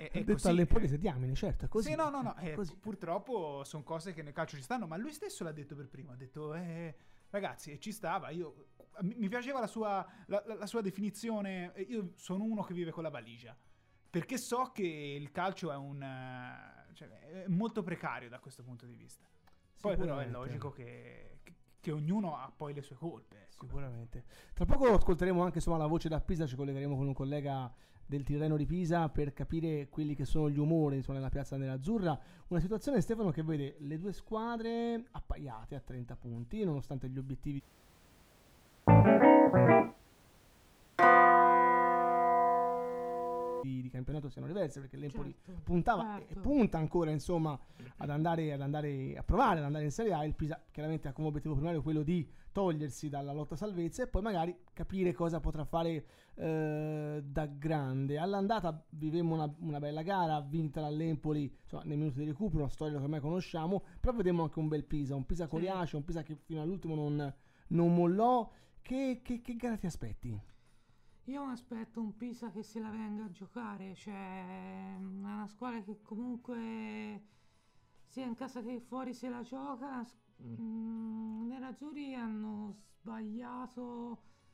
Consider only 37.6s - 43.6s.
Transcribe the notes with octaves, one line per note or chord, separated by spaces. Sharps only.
A1 D4 A5
G3 A3 C#4
B3 C#4 D#4 A#5
B2 F#3
A#3 E4 G4
F3 B3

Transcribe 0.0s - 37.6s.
è, è detto così. all'empolese, diamine, certo, è così. Sì, no, no, no. Eh, purtroppo sono cose che nel calcio ci stanno, ma lui stesso l'ha detto per primo. Ha detto, eh, ragazzi, e ci stava. Io, mi piaceva la sua, la, la- la sua definizione. eh, Io sono uno che vive con la valigia. Perché so che il calcio è un eh, cioè, è molto precario da questo punto di vista. Poi, però, è logico che, che- che ognuno ha poi le sue colpe. ecco. Sicuramente. Tra poco ascolteremo anche insomma, la voce da Pisa, ci collegheremo con un collega del Tirreno di Pisa per capire quelli che sono gli umori insomma, nella piazza nell'azzurra. Una situazione, Stefano, che vede le due squadre appaiate a 30 punti, nonostante gli obiettivi